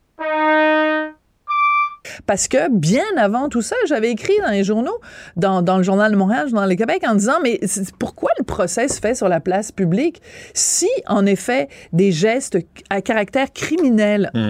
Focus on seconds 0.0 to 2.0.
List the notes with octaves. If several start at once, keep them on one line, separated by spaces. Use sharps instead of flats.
D#4
D6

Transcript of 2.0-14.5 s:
parce que bien avant tout ça, j'avais écrit dans les journaux, dans, dans le Journal de Montréal, dans le Québec, en disant, mais pourquoi le procès se fait sur la place publique si, en effet, des gestes à caractère criminel Mm.